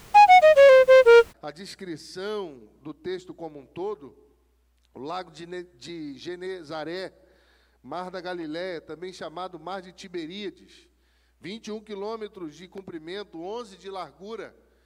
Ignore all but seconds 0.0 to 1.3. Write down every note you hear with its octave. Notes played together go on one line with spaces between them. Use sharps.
G#5
F#5
D#5
C#5
C5
C5
A#4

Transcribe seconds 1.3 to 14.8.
a descrição do texto como um todo, o lago de, de Genezaré, Mar da Galiléia, também chamado Mar de Tiberíades, 21 quilômetros de comprimento, 11 de largura,